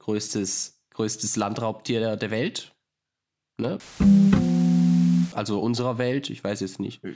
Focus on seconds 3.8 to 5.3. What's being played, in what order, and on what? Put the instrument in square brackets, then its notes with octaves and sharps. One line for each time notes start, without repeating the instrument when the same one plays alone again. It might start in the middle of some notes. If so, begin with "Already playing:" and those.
[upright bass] E3 G3
F3 B3